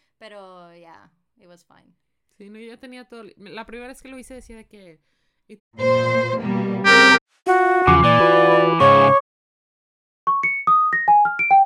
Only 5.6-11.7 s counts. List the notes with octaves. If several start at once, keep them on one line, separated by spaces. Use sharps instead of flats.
A#2 C5
B2 G3 A#3
C#3 C4 G4 A#4
F4 F#4
E2 C#3 F3 C6 D6
A#2 E3 D5
F4 F#4 B4
G#2 C#3 G#4 C#5 C#6
C#6
C#7
D#6
A#6
G#5
F6
D7
G5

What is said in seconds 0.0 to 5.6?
Pero ya, yeah, it was fine. Sí, no, yo ya tenía todo. La primera vez que lo hice decía de que it